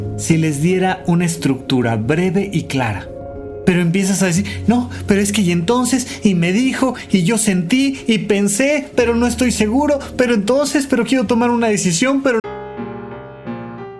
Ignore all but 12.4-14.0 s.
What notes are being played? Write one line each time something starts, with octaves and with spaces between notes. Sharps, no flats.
C2 G#4
A#2 G3
C2
A#2 F3
G4